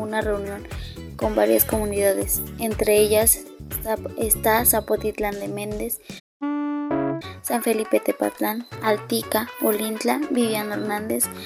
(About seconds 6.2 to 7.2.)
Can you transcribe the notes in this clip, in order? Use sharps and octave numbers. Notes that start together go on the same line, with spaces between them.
D4
C#3 E4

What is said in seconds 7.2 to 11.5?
San Felipe Tepatlán, Altica, Olintla, Viviano Hernández,